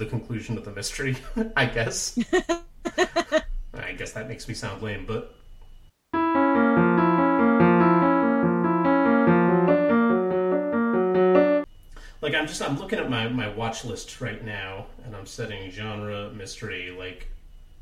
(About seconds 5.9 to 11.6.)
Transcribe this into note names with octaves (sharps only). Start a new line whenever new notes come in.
E4
C#4
A#3
F3
E4
C#4
A#3
F3
E4
C#4
A#3
F3
E4
C#4
A#3
F3
F#3
D4
A#3
F#3
F#3
D4
A#3
F#3
F#3
D4